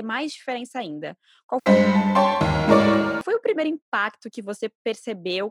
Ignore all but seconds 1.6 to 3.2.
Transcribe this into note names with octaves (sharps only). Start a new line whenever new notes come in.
G2 G3 G#3 C5 B6
A5
C#5 G5 A5 C6
D#2
A2 G#3 A#4 C#5 D5
F6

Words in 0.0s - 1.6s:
mais diferença ainda. Qual